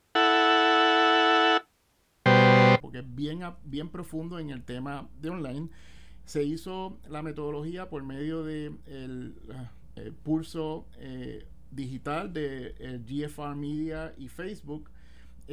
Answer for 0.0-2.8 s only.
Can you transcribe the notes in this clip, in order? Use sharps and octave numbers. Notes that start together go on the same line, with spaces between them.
E4 A4 F#5
B2 G3 C5